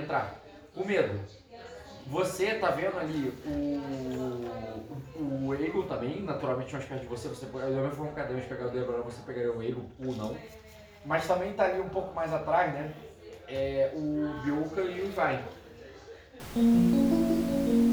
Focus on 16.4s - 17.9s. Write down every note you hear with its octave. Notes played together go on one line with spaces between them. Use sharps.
A#3
F3
C#4
E4
E4
C#4
A#3